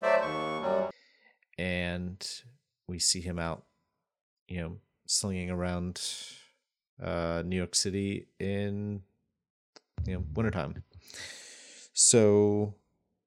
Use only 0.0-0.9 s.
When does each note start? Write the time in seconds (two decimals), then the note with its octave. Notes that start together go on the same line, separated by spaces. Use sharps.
0.03 F#3 A3 C5 D5 E5
0.22 D#2 C#6
0.61 F#2 F#3 G3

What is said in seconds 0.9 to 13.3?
And we see him out, you know, slinging around uh, New York City in you know wintertime. So